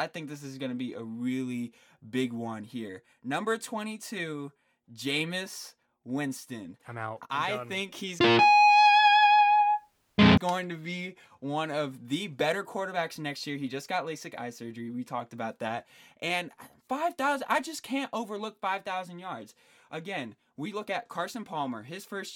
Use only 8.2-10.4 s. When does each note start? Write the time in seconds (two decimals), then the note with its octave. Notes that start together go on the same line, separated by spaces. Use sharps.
8.21 F4 A#4
8.39 G#5
10.19 F2 G#3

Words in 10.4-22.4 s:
going to be one of the better quarterbacks next year. He just got LASIK eye surgery. We talked about that. And 5,000, I just can't overlook 5,000 yards. Again, we look at Carson Palmer, his first